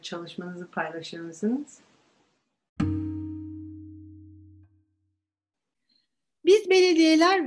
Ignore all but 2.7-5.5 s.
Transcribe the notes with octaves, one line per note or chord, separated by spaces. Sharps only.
F#2 D#4